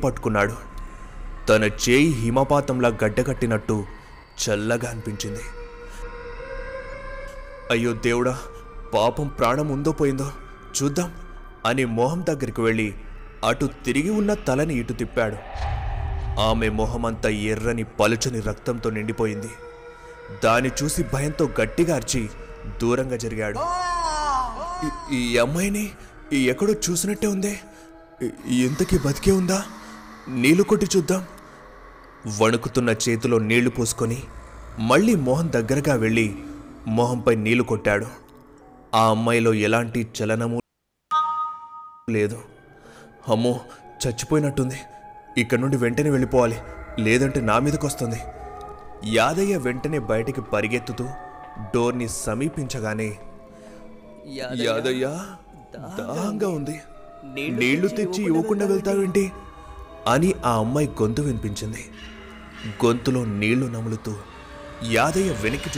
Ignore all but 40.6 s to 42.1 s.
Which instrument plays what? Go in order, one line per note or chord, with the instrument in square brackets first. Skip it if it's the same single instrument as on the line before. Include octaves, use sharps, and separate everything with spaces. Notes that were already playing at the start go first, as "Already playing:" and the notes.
[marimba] A#5 D#6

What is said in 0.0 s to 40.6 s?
పట్టుకున్నాడు. తన చేయి హిమపాతంలా గడ్డకట్టినట్టు చల్లగా అనిపించింది. అయ్యో దేవుడా పాపం ప్రాణం ఉందో పోయిందో చూద్దాం అని మొహం దగ్గరికి వెళ్ళి అటు తిరిగి ఉన్న తలని ఇటు తిప్పాడు. ఆమె మొహమంతా ఎర్రని పలుచని రక్తంతో నిండిపోయింది. దాన్ని చూసి భయంతో గట్టిగా అరిచి దూరంగా జరిగాడు. ఈ- అమ్మాయిని ఈ ఎక్కడో చూసినట్టే ఉందే. ఇంతకీ బతికే ఉందా? నీళ్ళు కొట్టి చూద్దాం. వణుకుతున్న చేతిలో నీళ్ళు పోసుకొని మళ్ళీ మోహన్ దగ్గరగా వెళ్ళి మొహంపై నీళ్ళు కొట్టాడు. ఆ అమ్మాయిలో ఎలాంటి చలనమూ